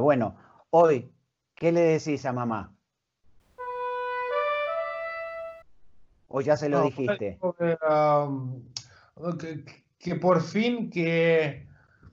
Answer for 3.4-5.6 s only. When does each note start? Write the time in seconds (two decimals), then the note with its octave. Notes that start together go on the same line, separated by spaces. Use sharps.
3.60 B4
4.31 D5
4.67 E5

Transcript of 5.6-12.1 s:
¿O ya se lo dijiste? Um, que, por fin que,